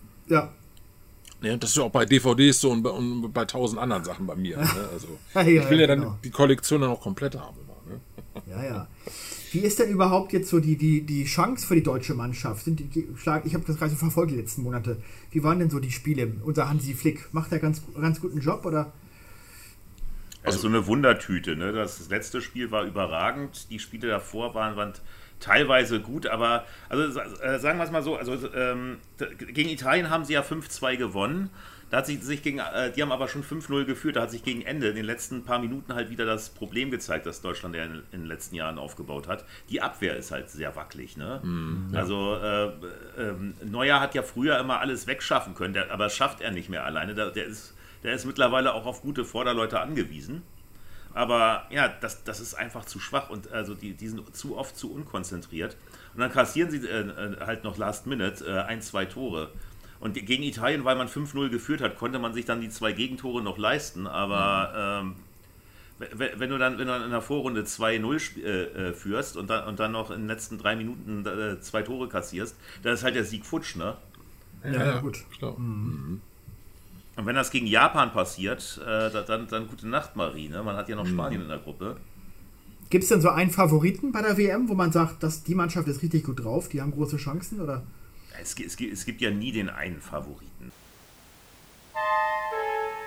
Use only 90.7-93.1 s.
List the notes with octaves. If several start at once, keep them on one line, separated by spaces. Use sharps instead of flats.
D#5 A5 C6
A4 C#5 G#5 A#5